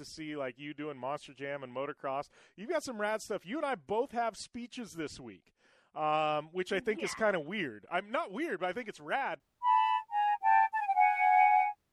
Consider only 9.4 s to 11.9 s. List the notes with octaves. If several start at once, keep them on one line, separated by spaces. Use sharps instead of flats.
A5 B5
G#5 A#5
G5 A5
A5
G#5
G5
F#5 G#5